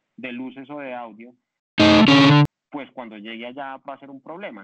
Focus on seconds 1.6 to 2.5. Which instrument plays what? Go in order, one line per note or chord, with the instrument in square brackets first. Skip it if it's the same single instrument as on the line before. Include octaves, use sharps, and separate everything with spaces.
[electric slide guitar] A3 D#4
D3 C#4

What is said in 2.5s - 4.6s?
pues cuando llegue allá va a ser un problema.